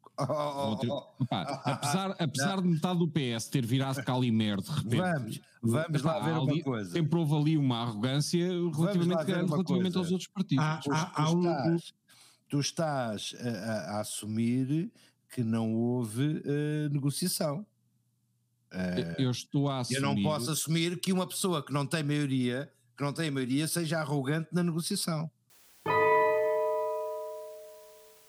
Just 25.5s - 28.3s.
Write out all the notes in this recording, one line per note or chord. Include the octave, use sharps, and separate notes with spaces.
A4 D#5 B5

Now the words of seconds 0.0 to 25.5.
Oh, oh, oh, apesar apesar de metade do PS ter virado Calimero de repente. Vamos, vamos lá ver ali, uma coisa. Sempre houve ali uma arrogância relativamente grande relativamente aos outros partidos. Há, há, há tu, estás, tu estás a, a, assumir que não houve uh, negociação. Uh, eu estou a assumir. Eu não posso assumir que uma pessoa que não tem maioria, que não tem maioria, seja arrogante na negociação.